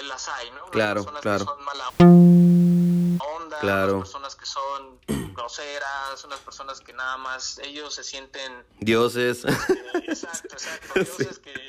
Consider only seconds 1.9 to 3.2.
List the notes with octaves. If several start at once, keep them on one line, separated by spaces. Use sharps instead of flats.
F3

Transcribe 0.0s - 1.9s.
las hay, ¿no? Claro, unas personas que son mala